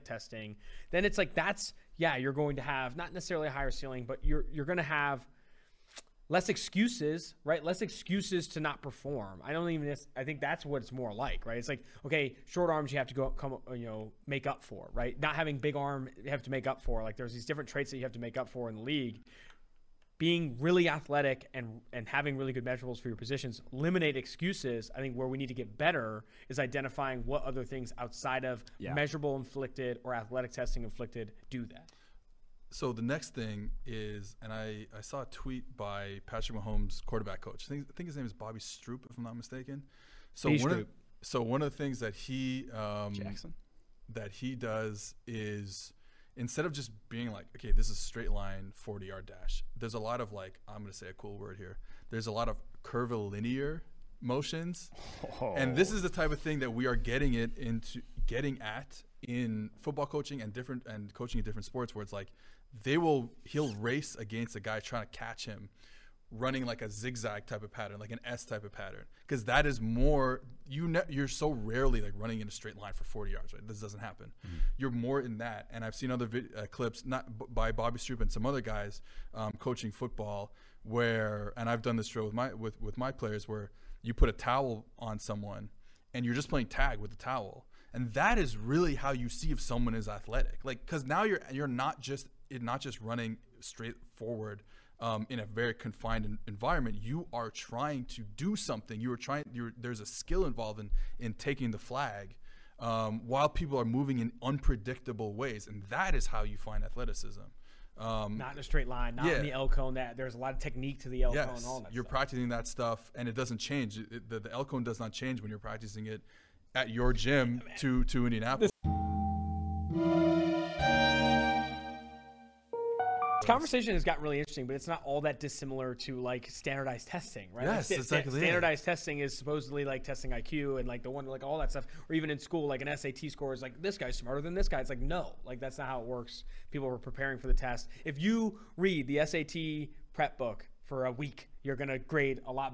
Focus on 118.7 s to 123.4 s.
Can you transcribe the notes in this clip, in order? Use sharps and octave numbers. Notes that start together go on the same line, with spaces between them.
E2 D#3 G#3 G5
E3 F3 E4 D5 D#5 F5
C#2 A#3 D#4 C#5 G5
A#4
F#5
D6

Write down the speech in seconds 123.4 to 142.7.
This conversation has gotten really interesting, but it's not all that dissimilar to like standardized testing, right? Yes, like, exactly it. Standardized testing is supposedly like testing IQ and like the one like all that stuff, or even in school, like an SAT score is like this guy's smarter than this guy. It's like no, like that's not how it works. People are preparing for the test. If you read the SAT prep book for a week, you're gonna grade a lot